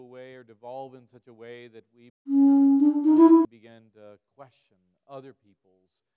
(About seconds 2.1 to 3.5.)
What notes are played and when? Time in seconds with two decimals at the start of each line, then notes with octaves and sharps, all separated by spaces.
2.27 C#4
2.79 D4
3.04 D#4
3.17 E4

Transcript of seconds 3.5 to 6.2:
begin to question other people's